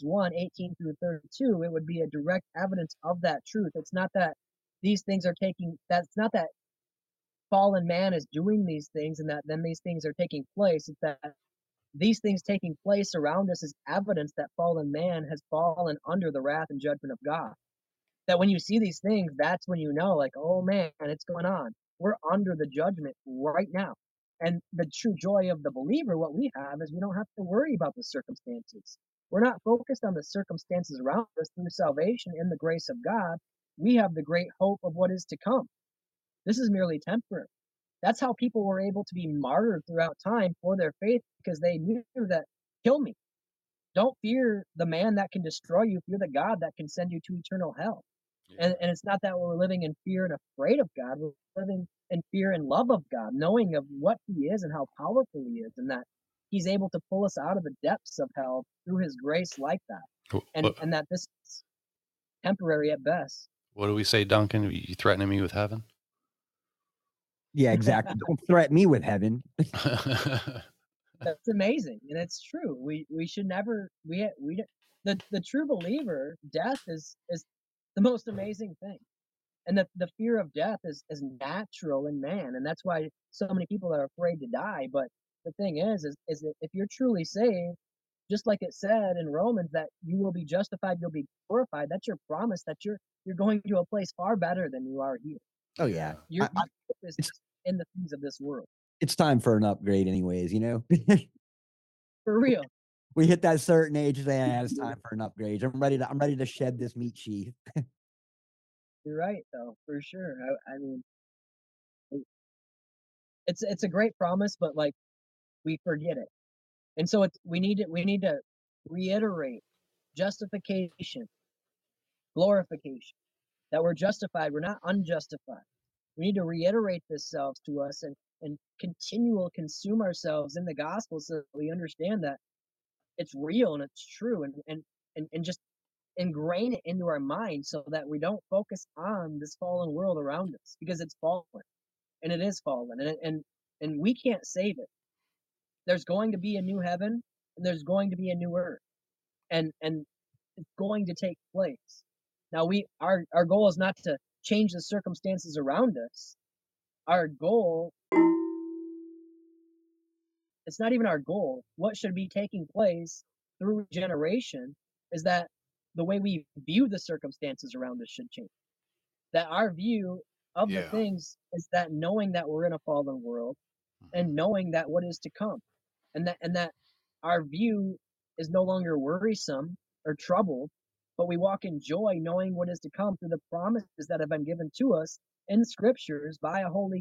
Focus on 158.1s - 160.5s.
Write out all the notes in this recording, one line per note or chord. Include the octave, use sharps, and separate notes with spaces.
E4 F#4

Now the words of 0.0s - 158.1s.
1 18 through 32 it would be a direct evidence of that truth. It's not that these things are taking that's not that fallen man is doing these things and that then these things are taking place. It's that these things taking place around us is evidence that fallen man has fallen under the wrath and judgment of God. That when you see these things, that's when you know, like, oh man, it's going on. We're under the judgment right now. And the true joy of the believer, what we have is we don't have to worry about the circumstances. We're not focused on the circumstances around us through salvation in the grace of God. We have the great hope of what is to come. This is merely temporary. That's how people were able to be martyred throughout time for their faith because they knew that kill me. Don't fear the man that can destroy you, fear the God that can send you to eternal hell. And, and it's not that we're living in fear and afraid of God. We're living in fear and love of God, knowing of what He is and how powerful He is, and that He's able to pull us out of the depths of hell through His grace, like that, and What, and that this is temporary at best. what do we say, Duncan? Are You threatening me with heaven? Yeah, exactly. Don't threaten me with heaven. That's amazing, and it's true. We we should never we we the the true believer. Death is is the most amazing thing, and the the fear of death is is natural in man, and that's why so many people are afraid to die. But the thing is, is is that if you're truly saved, just like it said in Romans, that you will be justified, you'll be glorified. That's your promise that you're you're going to a place far better than you are here. Oh yeah, Your I- I- your hope is in the things of this world, it's time for an upgrade, anyways. You know, for real. we hit that certain age, and say, "Ah, it's time for an upgrade. I'm ready to. I'm ready to shed this meat sheath. You're right, though, for sure. I, I mean, it's it's a great promise, but like we forget it, and so it's we need to we need to reiterate justification, glorification, that we're justified, we're not unjustified. We need to reiterate this selves to us and and continual consume ourselves in the gospel so that we understand that it's real and it's true and and and, and just ingrain it into our mind so that we don't focus on this fallen world around us because it's fallen and it is fallen and and and we can't save it there's going to be a new heaven and there's going to be a new earth and and it's going to take place now we our our goal is not to change the circumstances around us. Our goal